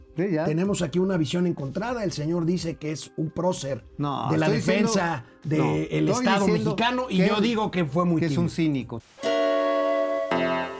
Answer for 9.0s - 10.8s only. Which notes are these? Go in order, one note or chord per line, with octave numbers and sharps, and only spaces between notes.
D4 F#4 A#4 C#5 E5
F2 C3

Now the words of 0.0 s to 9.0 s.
Sí, ya. Tenemos aquí una visión encontrada. El señor dice que es un prócer No, de la defensa no, del Estado mexicano y yo digo que fue muy que es un cínico.